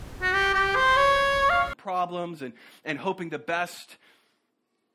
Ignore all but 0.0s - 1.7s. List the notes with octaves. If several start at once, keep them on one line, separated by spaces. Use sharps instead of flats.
F#4
G4
G4
C5
C#5
F5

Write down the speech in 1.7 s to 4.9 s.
problems and, and hoping the best